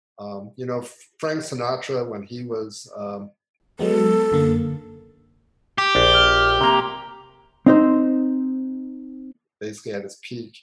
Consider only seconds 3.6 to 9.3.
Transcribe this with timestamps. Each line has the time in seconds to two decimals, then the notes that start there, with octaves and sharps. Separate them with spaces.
3.79 F#3 G#3 B3 A4
4.32 F#2 D3 A#3
5.78 G4
5.95 A#1 D4
6.13 F6
6.61 C3 A#3 A#5
7.66 C4 D#4 C5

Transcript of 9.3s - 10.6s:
basically at his peak,